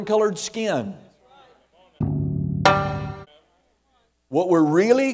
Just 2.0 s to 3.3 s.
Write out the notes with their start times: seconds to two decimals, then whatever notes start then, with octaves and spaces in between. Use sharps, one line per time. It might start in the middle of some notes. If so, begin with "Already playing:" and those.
2.01 D1 G1 F#2
2.65 G3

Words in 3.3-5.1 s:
What we're really